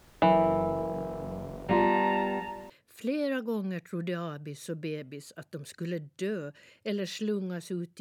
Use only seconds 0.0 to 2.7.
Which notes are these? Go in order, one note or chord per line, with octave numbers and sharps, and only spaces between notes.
F#1 F#2 E3
G3 B3 F4 A5 A#5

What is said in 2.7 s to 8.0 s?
Flera gånger trodde Abis och bebis att de skulle dö eller slungas ut